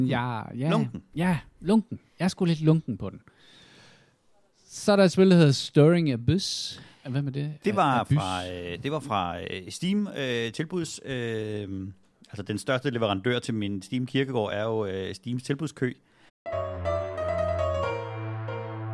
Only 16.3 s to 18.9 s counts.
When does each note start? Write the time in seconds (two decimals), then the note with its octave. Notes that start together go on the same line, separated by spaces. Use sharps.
16.46 E5
16.52 F#2 C#5 D#5
16.74 F2
16.85 D5 E5
16.95 F#2
17.17 F2 D#5
17.28 E5
17.38 D#5
17.48 E5
17.59 C#5 D#5
17.74 C#5
17.83 A2 A#4 C5
18.48 A#4 C5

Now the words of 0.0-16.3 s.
Men jeg, ja, lunken. Ja, lunken. Jeg er sgu lidt lunken på den. Så er der et spil, der hedder Stirring Abyss. Hvad med det? Det var fra, øh, det var fra øh, Steam øh, tilbuds. Øh, altså den største leverandør til min Steam kirkegård er jo øh, Steams tilbudskø.